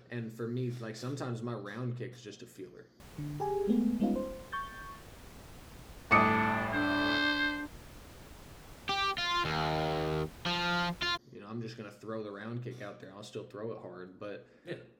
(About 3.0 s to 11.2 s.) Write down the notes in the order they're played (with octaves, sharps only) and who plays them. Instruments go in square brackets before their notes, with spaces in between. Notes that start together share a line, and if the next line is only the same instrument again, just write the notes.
[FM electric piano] D3
G4 G#4 G#5
G#3 A3 B3
G3 G#3 B3 C#4 D#4 F4
C5
C#6 G6 A6
[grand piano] G1 D2 A2 [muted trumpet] D4 [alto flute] A5 [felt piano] D6 D#6 C#7
[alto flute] D4 [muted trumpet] C5
[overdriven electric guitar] G4
F4
D#2
F3
F4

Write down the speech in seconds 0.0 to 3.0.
And for me, like sometimes my round kick is just a feeler.